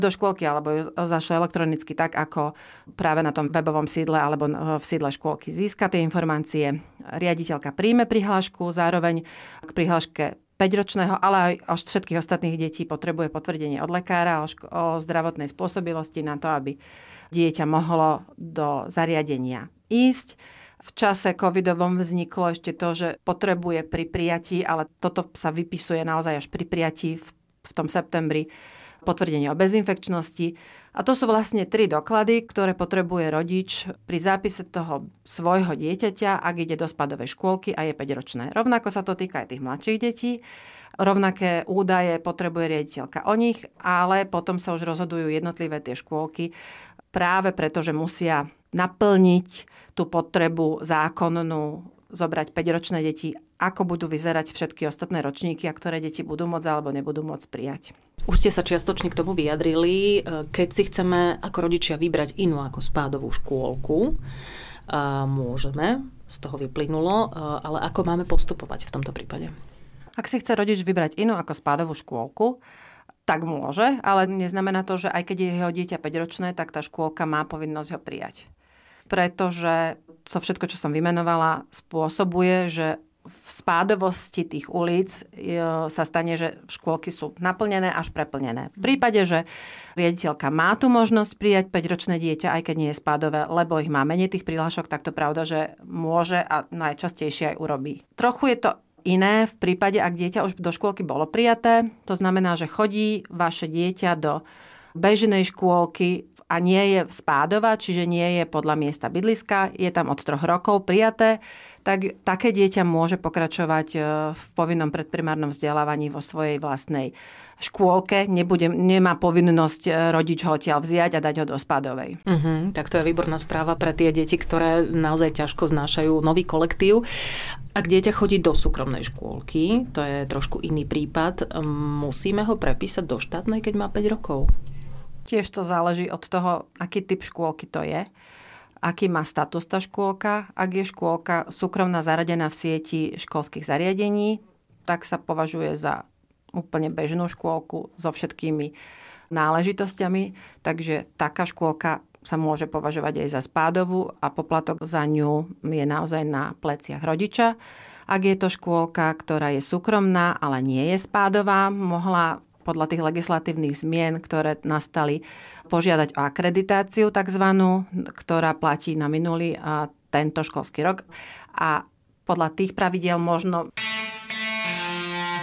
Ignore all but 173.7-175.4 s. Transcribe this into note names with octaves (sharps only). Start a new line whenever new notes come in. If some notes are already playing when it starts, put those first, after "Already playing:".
A3
A3
F3